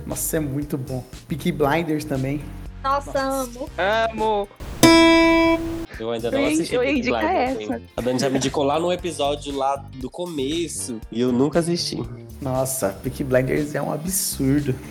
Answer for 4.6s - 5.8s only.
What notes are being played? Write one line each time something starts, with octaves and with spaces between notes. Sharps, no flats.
E4